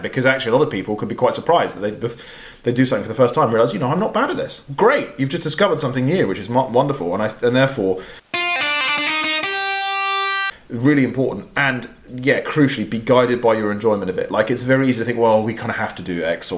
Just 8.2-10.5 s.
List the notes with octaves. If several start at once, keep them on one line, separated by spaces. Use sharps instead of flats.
F4
C4
D4
C4
D4
D4
D#4
D#4
G4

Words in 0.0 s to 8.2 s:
Because actually, a lot of people could be quite surprised that they they do something for the first time, realize you know I'm not bad at this. Great, you've just discovered something new, which is wonderful, and I and therefore